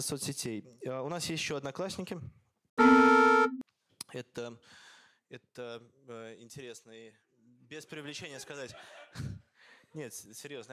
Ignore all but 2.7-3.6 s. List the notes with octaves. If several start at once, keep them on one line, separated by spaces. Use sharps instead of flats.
B3 C4 A4 A#4